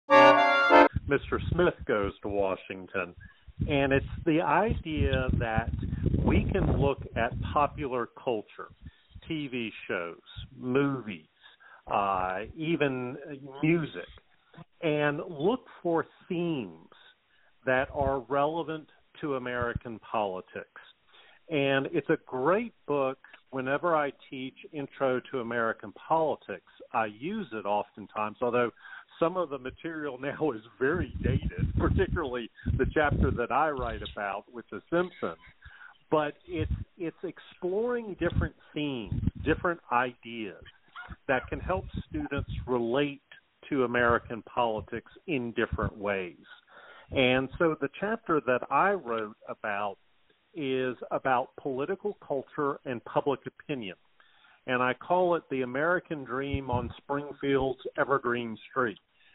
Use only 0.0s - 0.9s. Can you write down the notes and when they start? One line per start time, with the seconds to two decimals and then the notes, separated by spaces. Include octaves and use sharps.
0.11 C3 D4 C#5 A#5 D6
0.37 F5
0.71 D4 D#4 F4 A4 C5